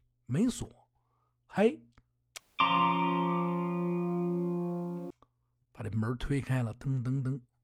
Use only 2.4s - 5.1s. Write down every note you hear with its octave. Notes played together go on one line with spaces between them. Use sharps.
F3 C#4 A#5 C6 D6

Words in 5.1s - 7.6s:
把这门推开了，噔噔噔，